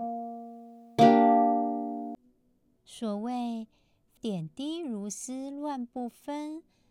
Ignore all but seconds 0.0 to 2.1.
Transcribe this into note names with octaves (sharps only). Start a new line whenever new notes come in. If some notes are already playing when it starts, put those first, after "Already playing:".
Already playing: A#3
A#3 D4 G4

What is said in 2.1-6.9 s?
所谓点滴如丝乱不分，